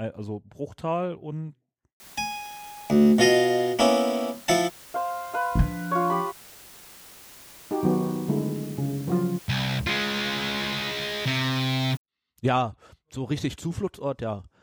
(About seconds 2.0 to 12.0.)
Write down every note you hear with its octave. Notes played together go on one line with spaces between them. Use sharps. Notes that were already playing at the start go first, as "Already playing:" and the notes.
G#5
D2
B2 F4 D#5 F5
A#3 B3 C#4 E4
F3 E4 F#5 A5
C5 F5
B4 F5
F3 D4
F4 C#5
G4 B5
D#4 F#4 G4
D#3 F#3 B3 F#4
D3 G#3 A3 E4
C#3
F3 F#3 F4
C2
G#3 F4
C3